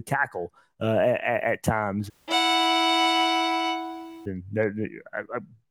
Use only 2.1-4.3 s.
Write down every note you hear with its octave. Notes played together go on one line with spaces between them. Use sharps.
E4 F#5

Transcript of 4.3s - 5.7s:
And uh,